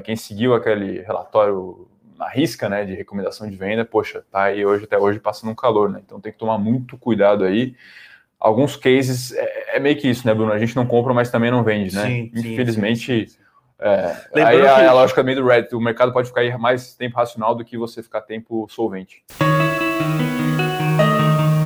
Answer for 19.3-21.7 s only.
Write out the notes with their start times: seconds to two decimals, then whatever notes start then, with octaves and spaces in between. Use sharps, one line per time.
19.41 D#3 C#5
19.60 E4
19.81 E4
20.00 D#3
20.19 B3
20.39 D#3
20.59 F#4
20.80 D#3
20.99 A3 D#5
21.19 D#3
21.39 D#3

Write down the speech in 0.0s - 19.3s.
Quem seguiu aquele relatório na risca, né, de recomendação de venda, poxa, tá aí hoje até hoje passando um calor, né? Então tem que tomar muito cuidado aí. Alguns cases é, é meio que isso, né, Bruno? A gente não compra, mas também não vende, né? Sim, Infelizmente, sim, sim, é, aí a, que... a lógica meio do Reddit, o mercado pode ficar aí mais tempo racional do que você ficar tempo solvente.